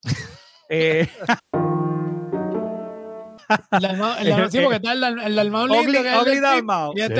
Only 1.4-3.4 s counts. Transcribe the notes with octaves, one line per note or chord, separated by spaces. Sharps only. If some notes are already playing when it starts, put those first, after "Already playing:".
D#3 F3 F4
F#3 D#4
A3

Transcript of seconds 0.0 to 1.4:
eh,